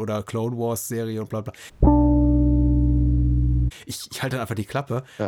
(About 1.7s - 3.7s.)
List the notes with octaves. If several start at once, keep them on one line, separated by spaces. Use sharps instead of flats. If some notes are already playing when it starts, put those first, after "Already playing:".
B1 F#3 D4